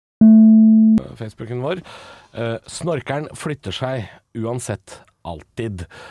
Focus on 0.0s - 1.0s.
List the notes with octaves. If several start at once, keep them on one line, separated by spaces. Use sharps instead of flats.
A3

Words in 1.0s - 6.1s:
Facebooken vår. Eh, snorkeren flytter seg uansett alltid.